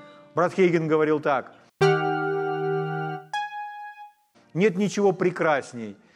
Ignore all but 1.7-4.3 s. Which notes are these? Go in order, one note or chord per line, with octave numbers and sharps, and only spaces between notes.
D#3 G4 F#5 F6
G#5